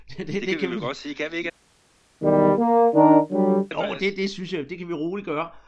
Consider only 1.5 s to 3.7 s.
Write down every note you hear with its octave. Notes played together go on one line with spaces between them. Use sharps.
B1 E2 D#3 G3
A#3
D#3 D4 A#4
D3 F#3 G3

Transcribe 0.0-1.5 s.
Det, det, det, det kan, vi, vi godt sige, kan vi ikke?